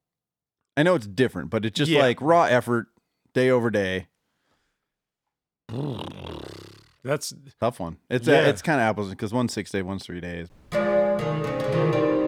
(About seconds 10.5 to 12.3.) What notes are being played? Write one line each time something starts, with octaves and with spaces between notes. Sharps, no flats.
F3 G#3 D5
D#3 A3
C#3 C4
D3 G#3
D#3 E3 F4
D#3 G3 C4